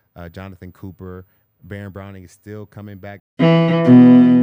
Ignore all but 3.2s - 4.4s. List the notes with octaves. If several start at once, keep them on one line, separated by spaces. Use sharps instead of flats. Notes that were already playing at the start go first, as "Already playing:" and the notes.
E3
B2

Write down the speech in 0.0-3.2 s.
uh, Jonathan Cooper, Baron Browning is still coming back.